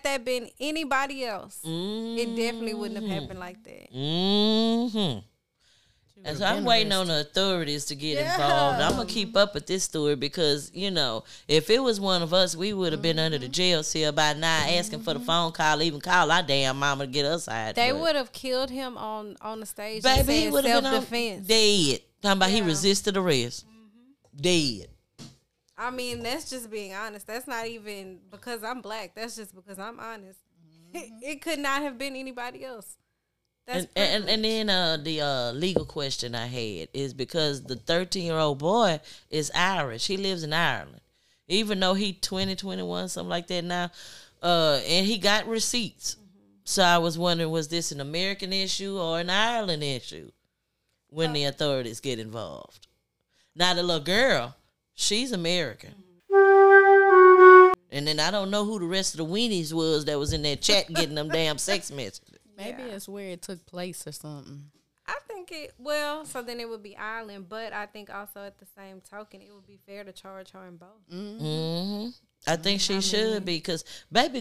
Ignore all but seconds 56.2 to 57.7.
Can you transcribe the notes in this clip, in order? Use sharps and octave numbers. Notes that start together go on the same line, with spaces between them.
G4
F#4
F#4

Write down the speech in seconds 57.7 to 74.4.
And then I don't know who the rest of the weenies was that was in that chat getting them damn sex messages. Maybe Yeah. it's where it took place or something. I think it well, so then it would be Ireland, but I think also at the same token, it would be fair to charge her in both. hmm I think mm-hmm. she should be because baby